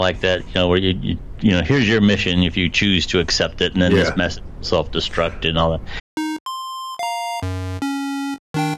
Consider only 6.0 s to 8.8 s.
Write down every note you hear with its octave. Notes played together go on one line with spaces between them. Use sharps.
D#4
C6
F5 A#5
F#2
C#4
D#3 D4 G5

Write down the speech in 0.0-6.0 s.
like that. You know, where you, you you know, here's your mission if you choose to accept it, and then Yeah. this mess self destruct and all that.